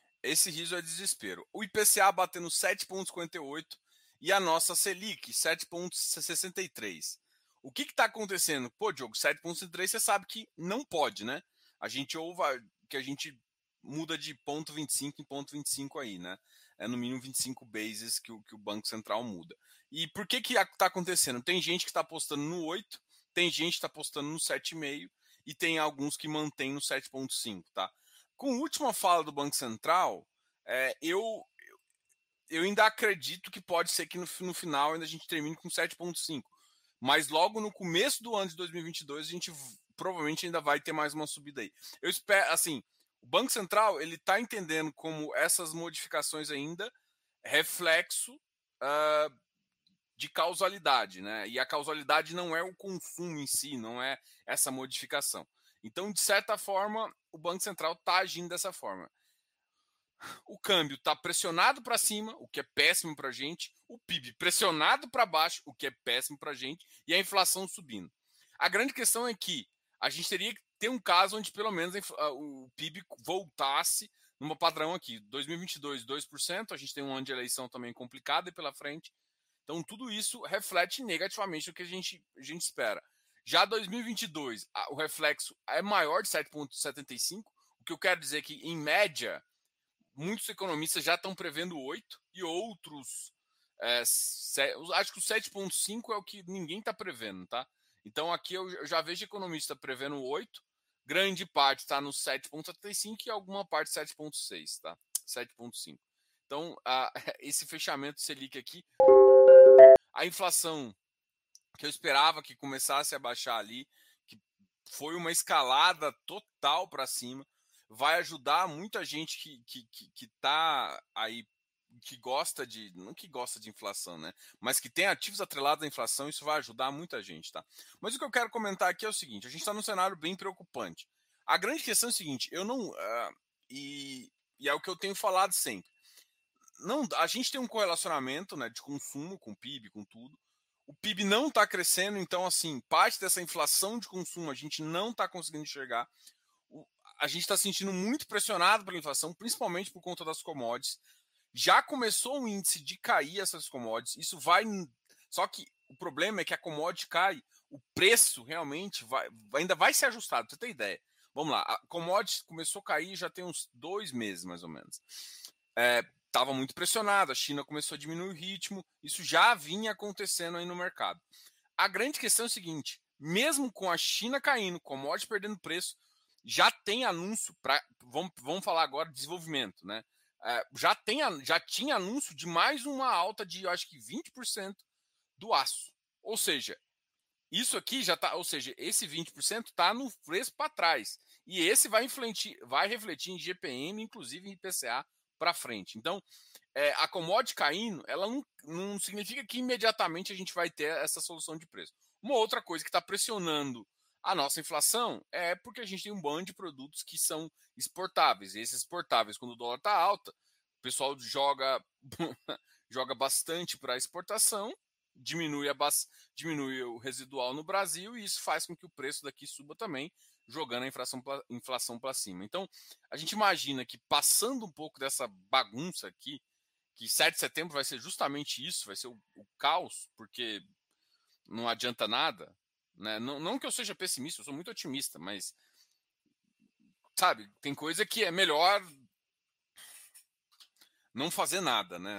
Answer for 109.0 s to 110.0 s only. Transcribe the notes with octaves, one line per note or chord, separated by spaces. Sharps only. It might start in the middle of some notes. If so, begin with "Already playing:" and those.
Already playing: C5 G#5
G4
C5
C5
G4
E5